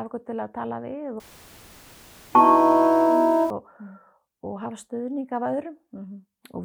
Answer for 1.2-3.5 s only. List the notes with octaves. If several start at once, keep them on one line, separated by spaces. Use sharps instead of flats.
B2 D#4 E4 A5 C#6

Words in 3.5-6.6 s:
og, og hafa stöðning af öðrum. Mm -hmm. Og